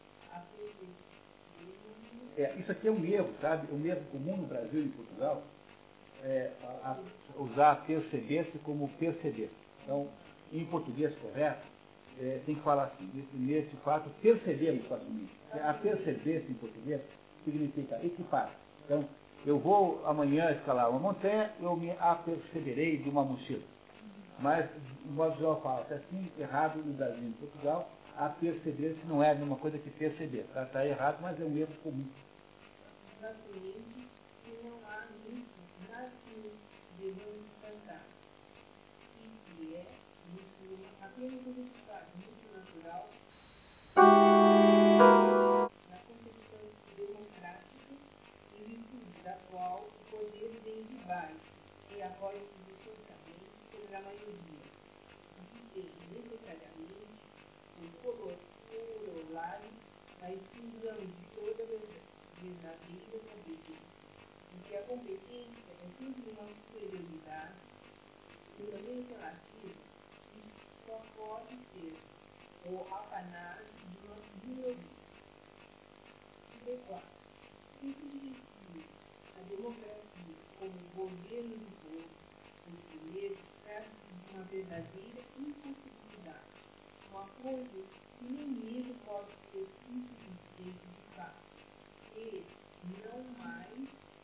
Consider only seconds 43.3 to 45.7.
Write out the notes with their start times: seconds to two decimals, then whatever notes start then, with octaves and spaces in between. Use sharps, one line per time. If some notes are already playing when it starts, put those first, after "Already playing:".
43.96 G#3 E4 F#4 G4 F#5
44.99 A#3 B4